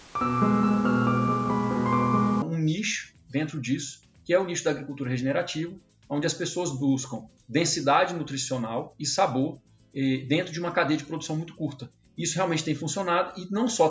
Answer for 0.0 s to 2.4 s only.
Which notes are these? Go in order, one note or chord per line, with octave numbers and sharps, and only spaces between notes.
D6
B2 E6
G#3
G#3 E6
B2 F6
B2 D6
G#3
G#3 B5
B2
C6
B2 D6
G#3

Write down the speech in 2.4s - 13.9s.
um nicho dentro disso, que é o nicho da agricultura regenerativa, onde as pessoas buscam densidade nutricional e sabor dentro de uma cadeia de produção muito curta. Isso realmente tem funcionado, e não só